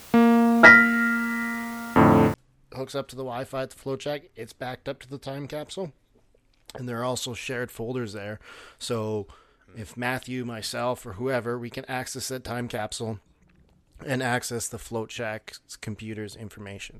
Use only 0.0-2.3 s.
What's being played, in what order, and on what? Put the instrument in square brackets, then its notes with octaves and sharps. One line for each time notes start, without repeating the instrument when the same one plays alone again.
[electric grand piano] A#3
[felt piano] F6 A#6 B6
[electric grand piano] F2 A2 D3